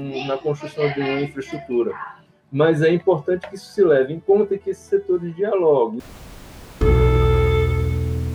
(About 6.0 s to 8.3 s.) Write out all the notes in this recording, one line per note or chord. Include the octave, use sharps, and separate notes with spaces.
B1 E2 A4